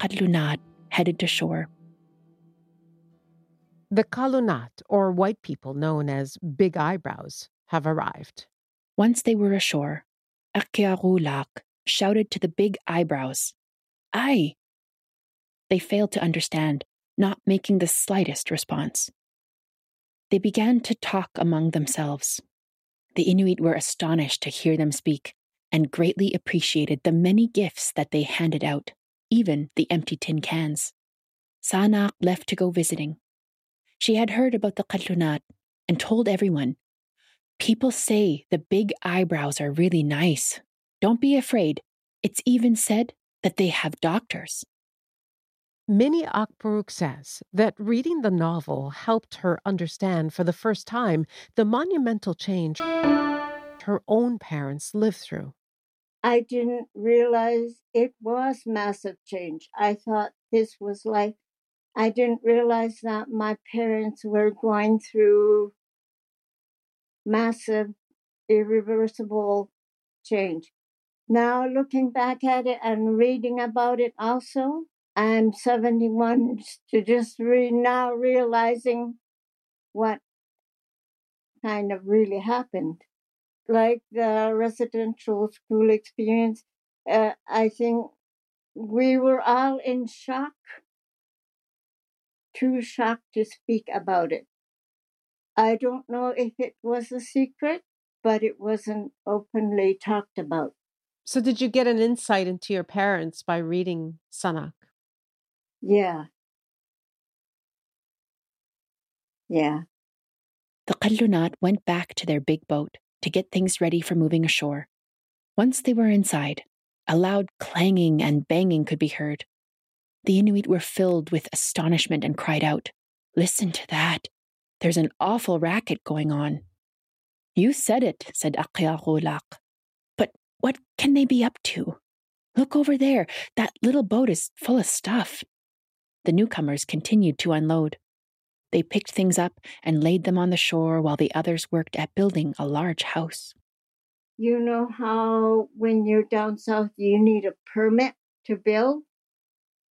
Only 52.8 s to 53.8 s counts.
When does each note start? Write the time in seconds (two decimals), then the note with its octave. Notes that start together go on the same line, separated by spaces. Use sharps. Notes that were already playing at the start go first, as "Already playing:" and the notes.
Already playing: E4
53.03 D4